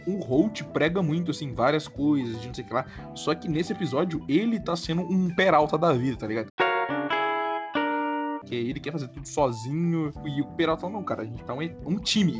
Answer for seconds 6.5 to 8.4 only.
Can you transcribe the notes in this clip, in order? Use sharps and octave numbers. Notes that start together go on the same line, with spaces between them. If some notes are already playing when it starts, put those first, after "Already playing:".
F#4 A#4 C#5 F5
C#3 D4
E4 G#4
D4 A#4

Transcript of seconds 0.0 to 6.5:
O Holt prega muito, assim, várias coisas, de não sei o que lá. Só que nesse episódio, ele tá sendo um Peralta da vida, tá ligado?